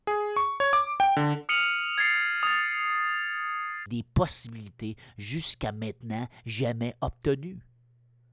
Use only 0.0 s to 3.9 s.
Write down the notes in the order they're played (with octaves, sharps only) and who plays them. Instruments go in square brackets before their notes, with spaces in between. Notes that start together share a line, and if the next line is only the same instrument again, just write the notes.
[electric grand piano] G#4
C#6
C#5
D6
G5
D3
[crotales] D#6 F6 C#7 D#7 F7 F#7
G#6 A6 C7 C#7
D#6 A6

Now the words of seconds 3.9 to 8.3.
des possibilités jusqu'à maintenant jamais obtenues.